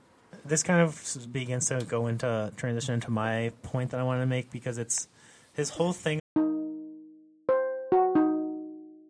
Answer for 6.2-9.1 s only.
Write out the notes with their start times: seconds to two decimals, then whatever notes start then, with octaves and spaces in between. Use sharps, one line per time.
6.36 D#4
7.49 C5
7.92 F#4
8.15 D#4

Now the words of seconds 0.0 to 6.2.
this kind of begins to go into transition into my point that I want to make because it's his whole thing